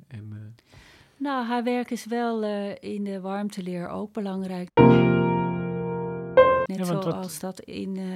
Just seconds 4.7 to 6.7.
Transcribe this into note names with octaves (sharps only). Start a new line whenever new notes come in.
C3 F3 A#3 A#4
C5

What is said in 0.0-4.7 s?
En, uh... Nou, haar werk is wel in de warmteleer ook belangrijk.